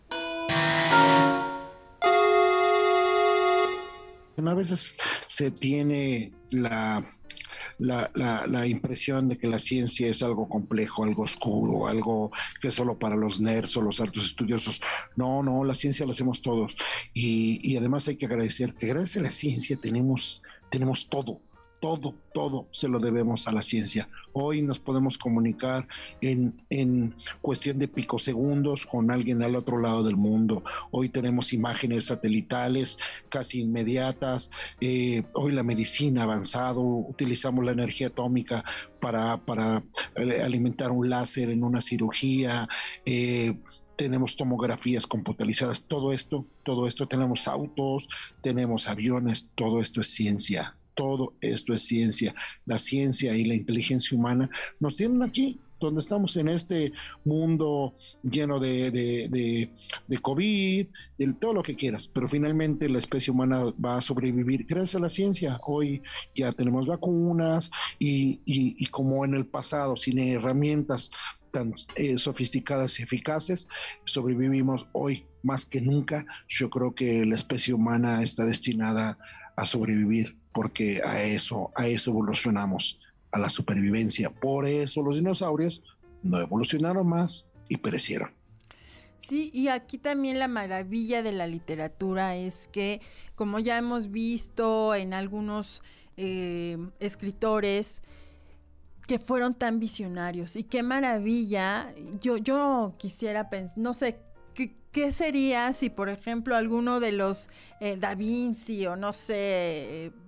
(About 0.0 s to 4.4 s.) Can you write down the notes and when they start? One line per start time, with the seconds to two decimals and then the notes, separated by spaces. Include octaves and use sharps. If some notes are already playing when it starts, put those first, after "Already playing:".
0.11 E4 B4
0.50 D#3 E3
0.90 C#4 F#4 A#4 F5
2.02 F#4 G#4 F5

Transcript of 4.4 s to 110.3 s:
A veces se tiene la, la, impresión de que la ciencia es algo complejo, algo oscuro, algo que es solo para los nerds o los altos estudiosos. No, no, la ciencia la hacemos todos. Y, y además hay que agradecer que gracias a la ciencia tenemos, tenemos todo todo, todo se lo debemos a la ciencia. Hoy nos podemos comunicar en, en, cuestión de picosegundos con alguien al otro lado del mundo. Hoy tenemos imágenes satelitales casi inmediatas. Eh, hoy la medicina ha avanzado, utilizamos la energía atómica para, para eh, alimentar un láser en una cirugía. Eh, tenemos tomografías computarizadas, todo esto, todo esto, tenemos autos, tenemos aviones, todo esto es ciencia, todo esto es ciencia. La ciencia y la inteligencia humana nos tienen aquí, donde estamos en este mundo lleno de, COVID, de todo lo que quieras, pero finalmente la especie humana va a sobrevivir gracias a la ciencia. Hoy ya tenemos vacunas y, como en el pasado, sin herramientas tan eh, sofisticadas y eficaces, sobrevivimos hoy más que nunca. Yo creo que la especie humana está destinada a sobrevivir porque a eso, a eso evolucionamos, a la supervivencia. Por eso los dinosaurios no evolucionaron más y perecieron. Sí, y aquí también la maravilla de la literatura es que, como ya hemos visto en algunos eh, escritores, que fueron tan visionarios y qué maravilla. Yo, yo quisiera pensar, no sé, ¿qué, sería si, por ejemplo, alguno de los eh, Da Vinci o no sé,